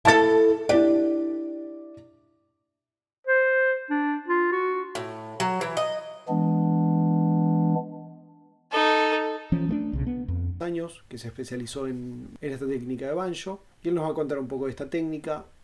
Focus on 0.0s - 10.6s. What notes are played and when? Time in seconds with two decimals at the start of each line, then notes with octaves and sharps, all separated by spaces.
0.05 E4 A4 A5 A6
0.69 D4 E4 G4 D5
3.27 C5
3.90 D4
4.28 F4
4.52 F#4
4.95 A2
5.40 F#3
5.61 E3
5.77 D#5
6.28 E3 G#3 B3 D4
8.71 D#4 A4
9.52 E3 F3 C#4
9.69 A3 A#3 D4
9.93 B1 C#3
10.06 B3
10.28 F2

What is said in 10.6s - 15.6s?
años que se especializó en, esta técnica de banjo y él nos va a contar un poco de esta técnica